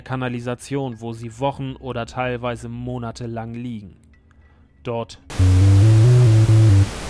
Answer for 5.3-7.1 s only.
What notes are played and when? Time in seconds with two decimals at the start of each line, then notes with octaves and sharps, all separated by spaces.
5.39 F#2
5.61 G2
5.82 A2
6.04 B2
6.26 A2
6.48 A2
6.69 G2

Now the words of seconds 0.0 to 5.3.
Kanalisation, wo sie Wochen oder teilweise Monate lang liegen. Dort